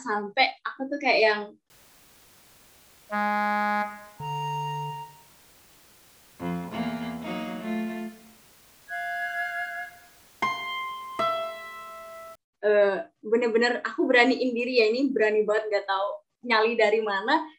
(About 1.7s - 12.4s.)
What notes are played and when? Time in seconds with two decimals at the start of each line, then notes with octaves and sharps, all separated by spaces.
3.11 G#3
4.20 D3 A#5
6.39 F2
6.72 E2 A#3
7.22 F#3 A#3 D#4
7.61 A3 F4
8.89 F5 F#6 G#6
10.42 C6
11.19 E5